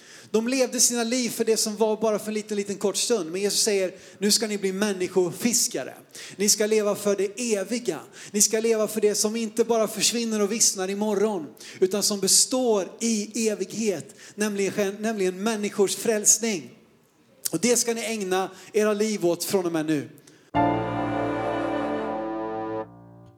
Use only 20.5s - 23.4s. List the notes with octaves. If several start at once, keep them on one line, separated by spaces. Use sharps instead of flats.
A#1 A2 C3 F3 D4 F5 A5